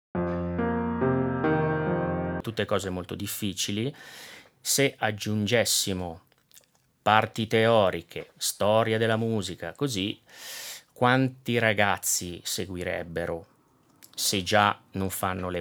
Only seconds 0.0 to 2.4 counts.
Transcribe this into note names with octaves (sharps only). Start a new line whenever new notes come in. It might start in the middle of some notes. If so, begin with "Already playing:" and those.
F2
A#3
C3
D#3
F2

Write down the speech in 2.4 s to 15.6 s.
tutte cose molto difficili. Se aggiungessimo parti teoriche, storia della musica, così quanti ragazzi seguirebbero se già non fanno le